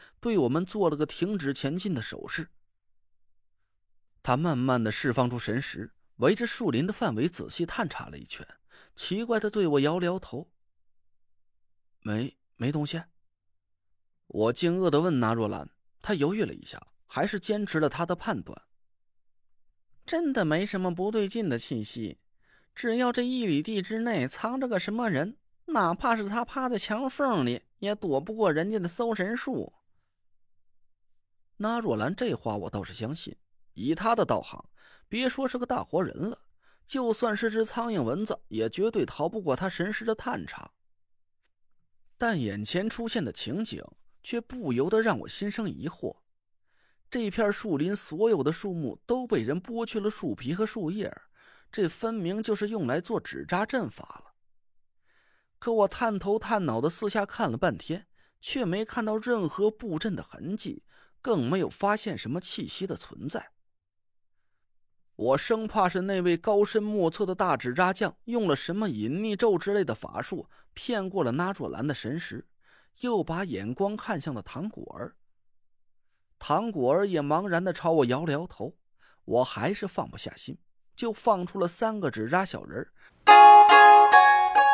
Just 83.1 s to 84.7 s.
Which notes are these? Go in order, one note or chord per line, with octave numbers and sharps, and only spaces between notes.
F4 G#4 C#5
F4 G#4 C#5
F#4 C#5 G#5
C#5 G#5